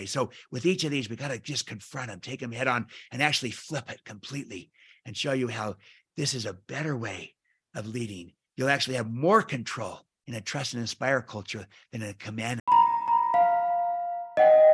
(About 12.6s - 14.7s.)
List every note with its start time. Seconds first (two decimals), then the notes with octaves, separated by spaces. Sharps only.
12.68 A#5 B5
13.08 A#5
13.34 F5
14.37 D#5 F#5 G5